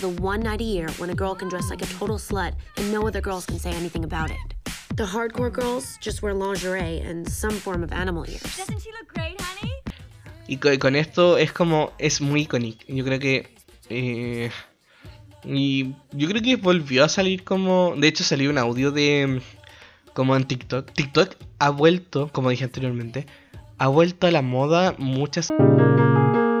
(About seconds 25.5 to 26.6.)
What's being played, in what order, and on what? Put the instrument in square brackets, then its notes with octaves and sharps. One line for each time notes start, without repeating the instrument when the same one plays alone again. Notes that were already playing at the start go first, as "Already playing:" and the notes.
Already playing: [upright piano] D#4
[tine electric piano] A#2 C#3 [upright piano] G3
[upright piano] A#3
A#3
G#4
A#3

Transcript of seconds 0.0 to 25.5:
the one night a year when a girl can dress like a total slut and no other girls can say anything about it. The hardcore girls just wear lingerie and some form of animal ears. Doesn't she look great, honey? Y co- con, esto es como, es muy icónico. Yo creo que... eh, y yo creo que volvió a salir como... De hecho salió un audio de... Como en TikTok. TikTok ha vuelto, como dije anteriormente, ha vuelto a la moda muchas